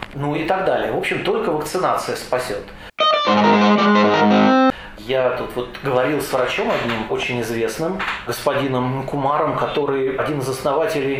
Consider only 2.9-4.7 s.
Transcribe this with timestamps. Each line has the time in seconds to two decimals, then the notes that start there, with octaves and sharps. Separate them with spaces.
3.00 D#5
3.14 D5
3.27 G#2 C5
3.37 G#4
3.44 A#4
3.53 G#3
3.61 C5
3.78 G#3 D5
3.95 C5
4.04 G#2
4.14 A#4
4.31 C4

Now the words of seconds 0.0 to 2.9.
Ну и так далее. В общем, только вакцинация спасет.